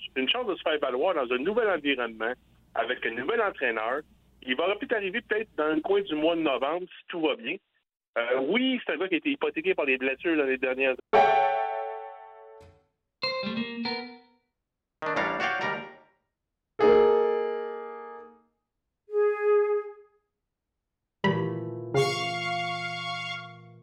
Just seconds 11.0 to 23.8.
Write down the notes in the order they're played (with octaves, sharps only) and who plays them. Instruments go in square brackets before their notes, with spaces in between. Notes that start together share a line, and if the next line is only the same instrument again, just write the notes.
[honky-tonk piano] A4 C#5 E5 F#5 G5
[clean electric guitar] C5
G3 A3
A#3
B3 A#4
[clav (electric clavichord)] D#3 D4
A1 G3 D4 C#5 F5 A#5
F#4 C#5 D5 F5 G5
D#2 G3 A#4 A#5
[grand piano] A#3 D#4 G#4 A4
[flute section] G#4
[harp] A#2 E3 A3 [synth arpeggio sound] G3 B5
[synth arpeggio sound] C#3 [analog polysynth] F5 C#6